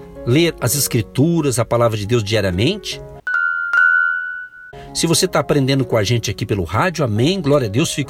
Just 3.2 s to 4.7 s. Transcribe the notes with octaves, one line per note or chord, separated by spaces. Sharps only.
F#6
F6
F6
F#6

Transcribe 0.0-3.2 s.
ler as Escrituras, a palavra de Deus diariamente